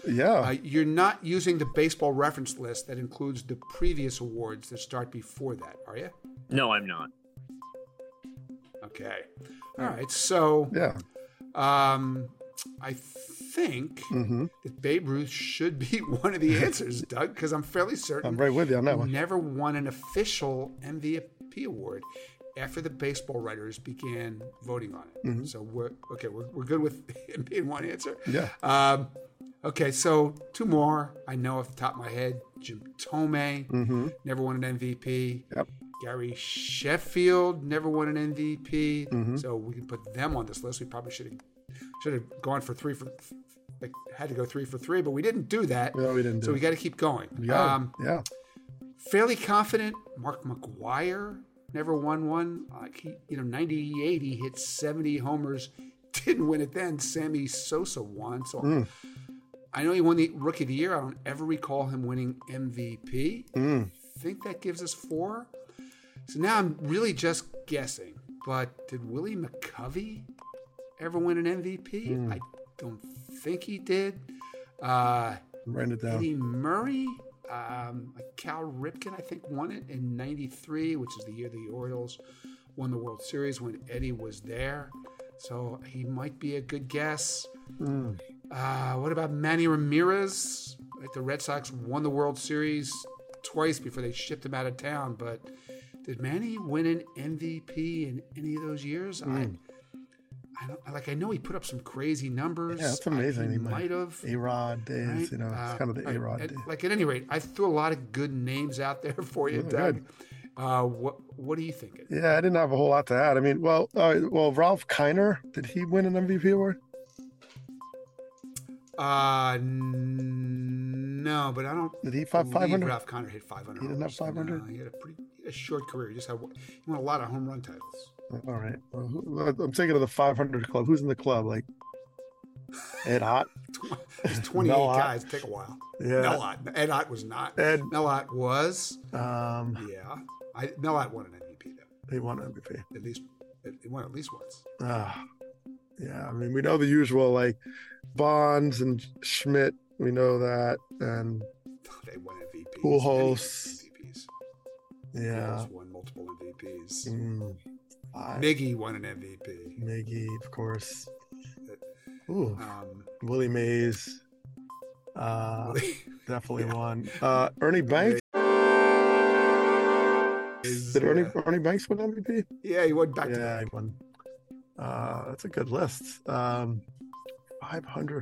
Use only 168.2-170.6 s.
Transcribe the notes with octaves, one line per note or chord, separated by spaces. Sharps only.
A3 B3 D4 G4 A#4 C5